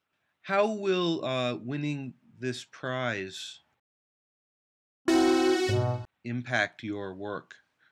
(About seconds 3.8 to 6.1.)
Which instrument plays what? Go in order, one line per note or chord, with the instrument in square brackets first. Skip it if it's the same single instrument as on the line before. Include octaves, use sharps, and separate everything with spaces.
[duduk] C4 [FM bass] E4 [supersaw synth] F#4
[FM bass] G#2 [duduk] B2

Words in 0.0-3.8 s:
How will uh, winning this prize